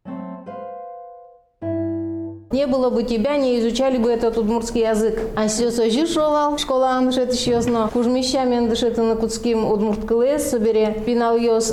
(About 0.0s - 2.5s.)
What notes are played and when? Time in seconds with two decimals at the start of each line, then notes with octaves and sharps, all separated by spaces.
0.05 F#3 A3 C4
0.46 B4 C5 F5
1.61 G2 E4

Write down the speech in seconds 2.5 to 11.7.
Не было бы тебя, не изучали бы этот удмуртский язык. А сожи шолал школа андышет ищёсно кужмищами андышет на куцким удмурт кылес собере пинал ёс